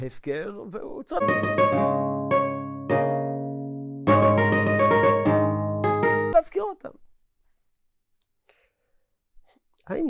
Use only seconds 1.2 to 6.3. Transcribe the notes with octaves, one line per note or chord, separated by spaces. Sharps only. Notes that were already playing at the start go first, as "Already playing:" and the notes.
Already playing: G#2 A#3 C#5
D#5
D#5
C#5
C#3 G#3
C#5
C#3 A#3 D#5
G#2 G#3 C#5
C#5
A#4
D#5
D#5
C#5
A#4
C#5
G#2 D#3 G#3
G#4
A#4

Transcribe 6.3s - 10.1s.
להפקיר אותם. האם